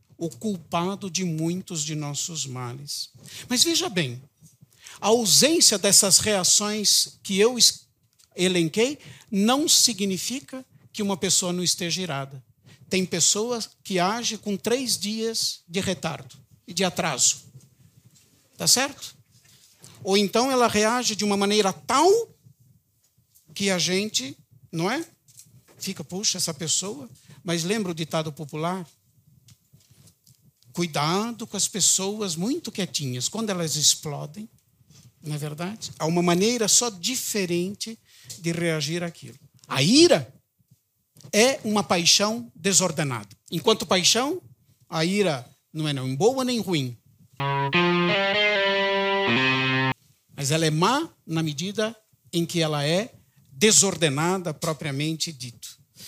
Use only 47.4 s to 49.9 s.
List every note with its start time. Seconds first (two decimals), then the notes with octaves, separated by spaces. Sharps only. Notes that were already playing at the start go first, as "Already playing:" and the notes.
Already playing: C#3
47.74 F3
48.09 G#3
48.15 G3
48.34 G#3
48.55 G3
49.28 A#2
49.36 C3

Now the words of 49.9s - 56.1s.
mas ela é má na medida em que ela é desordenada propriamente dito,